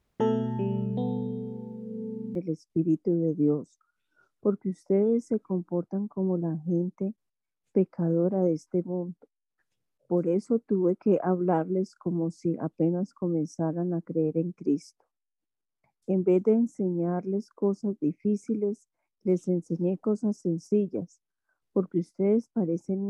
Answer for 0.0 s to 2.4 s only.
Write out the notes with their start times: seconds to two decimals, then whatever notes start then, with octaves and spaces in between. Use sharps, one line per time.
0.20 B2 A3 A4
0.59 G3
0.97 B3